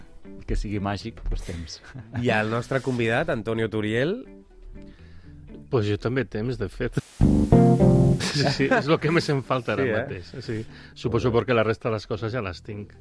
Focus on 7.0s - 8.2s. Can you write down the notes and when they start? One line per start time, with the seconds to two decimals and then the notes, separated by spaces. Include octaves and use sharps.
7.21 G1 D2
7.52 C3 F3 A#3
7.80 D1 C3 F3 G3